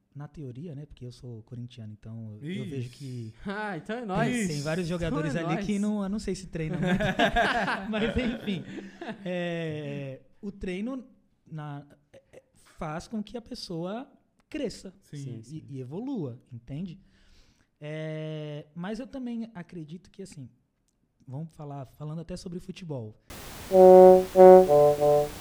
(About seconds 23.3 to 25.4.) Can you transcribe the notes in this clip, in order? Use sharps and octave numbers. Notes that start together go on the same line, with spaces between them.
F#3
F#3
D3
D3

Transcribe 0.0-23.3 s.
na teoria, né? Porque eu sou corintiano, então eu Ixi. vejo que Ah, então é tem, nóis. tem vários jogadores Então é ali nóis. que não, eu não sei se treinam muito. Mas enfim, é, o treino na- é- faz com que a pessoa cresça Sim. Sim. e, e evolua, entende? É, mas eu também acredito que assim, vamos falar, falando até sobre futebol.